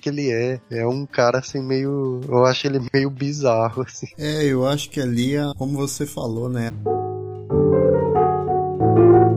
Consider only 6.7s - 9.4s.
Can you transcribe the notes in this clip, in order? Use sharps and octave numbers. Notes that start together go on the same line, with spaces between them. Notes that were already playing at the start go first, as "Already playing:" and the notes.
Already playing: G#2 D#3
F#4 G#4
F#2 D3 G4 A4
C5
B4
A#4
A4
F#4 G#4
F#4
A2 E3 F#4
F4 G4
F#4